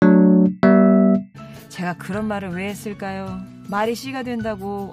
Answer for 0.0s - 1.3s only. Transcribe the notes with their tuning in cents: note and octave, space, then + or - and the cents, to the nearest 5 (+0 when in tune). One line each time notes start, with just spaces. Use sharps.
F#3 +0 A3 +0 D4 +0
G3 -20 B3 -35 E5 -10